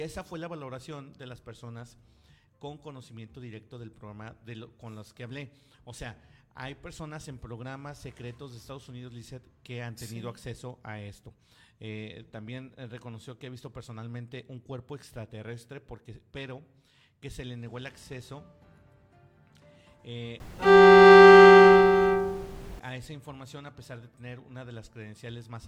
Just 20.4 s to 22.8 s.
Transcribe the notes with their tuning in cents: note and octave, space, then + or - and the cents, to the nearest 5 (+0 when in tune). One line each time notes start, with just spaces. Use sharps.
F#3 +0 G4 +0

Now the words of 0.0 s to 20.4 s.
esa fue la valoración de las personas con conocimiento directo del programa de lo- con los que hablé. O sea, hay personas en programas secretos de Estados Unidos, Lizeth, que han tenido Sí. acceso a esto. Eh, también eh, reconoció que ha visto personalmente un cuerpo extraterrestre, porque, pero que se le negó el acceso eh,